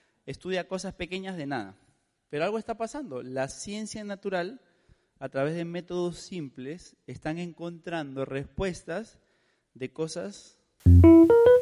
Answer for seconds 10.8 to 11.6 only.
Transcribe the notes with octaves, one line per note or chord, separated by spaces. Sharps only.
F2
E4
A#4
B4